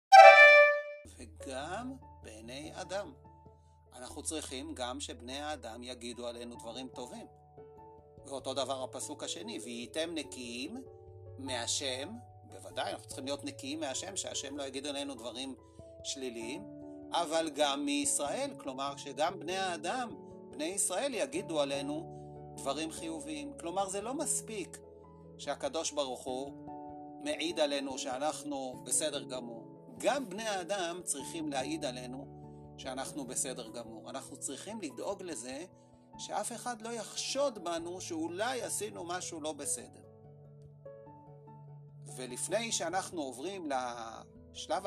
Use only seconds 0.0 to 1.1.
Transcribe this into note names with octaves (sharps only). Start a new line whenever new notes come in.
G5
E5
D5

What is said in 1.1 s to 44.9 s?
וגם בעיני אדם. אנחנו צריכים גם שבני האדם יגידו עלינו דברים טובים. ואותו דבר הפסוק השני, והייתם נקיים מהשם, בוודאי, אנחנו צריכים להיות נקיים מהשם, שהשם לא יגיד עלינו דברים שליליים, אבל גם מישראל, כלומר שגם בני האדם, בני ישראל יגידו עלינו דברים חיוביים. כלומר זה לא מספיק שהקדוש ברוך הוא מעיד עלינו שאנחנו בסדר גמור. גם בני האדם צריכים להעיד עלינו שאנחנו בסדר גמור. אנחנו צריכים לדאוג לזה שאף אחד לא יחשוד בנו שאולי עשינו משהו לא בסדר. ולפני שאנחנו עוברים לשלב